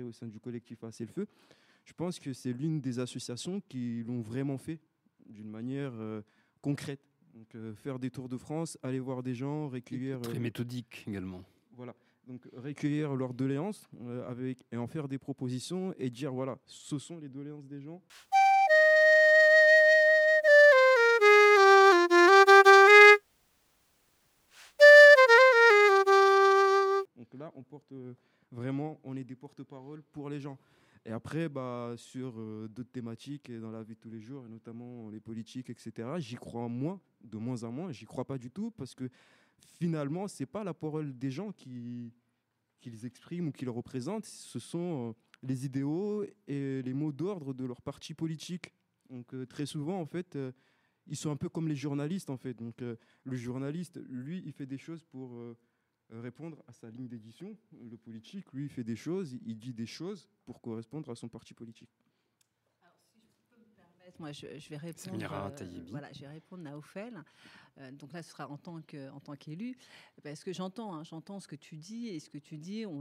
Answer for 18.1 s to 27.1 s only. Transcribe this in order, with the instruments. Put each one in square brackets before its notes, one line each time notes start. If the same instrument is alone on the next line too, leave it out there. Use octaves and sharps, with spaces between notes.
[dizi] G5
D#5
D#5
D5
C5
A#4
G#4
G4
F4
F4
G4
G4
G4
G#4
D5
C5
A#4
C5
A#4
G#4
G4
G4